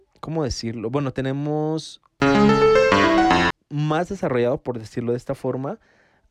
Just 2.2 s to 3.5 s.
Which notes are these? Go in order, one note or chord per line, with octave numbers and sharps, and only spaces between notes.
C#3
G#3
A4
A4
C5
G2
E4
F#5
F2